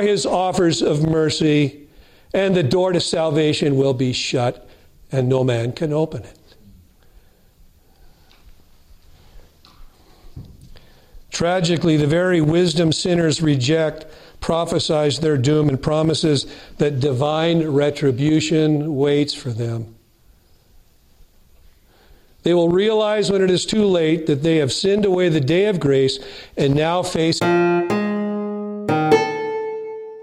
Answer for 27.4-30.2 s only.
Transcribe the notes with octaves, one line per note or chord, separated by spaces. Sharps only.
F3
G#3
D#3
A4